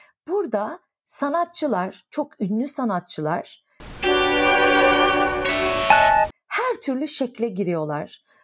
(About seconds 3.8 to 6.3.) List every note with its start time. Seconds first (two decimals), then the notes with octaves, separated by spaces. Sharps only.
4.03 D4 F#4 G4 B4 C#5 G5
5.46 C#5 E5
5.90 D#5 G#5 A5 F#6